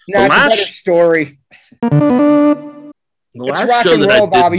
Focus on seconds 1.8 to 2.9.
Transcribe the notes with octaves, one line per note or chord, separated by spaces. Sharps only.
A#3
D3
D4
B3
D4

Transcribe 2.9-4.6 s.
The It's last rock show and that I roll, did Bobby.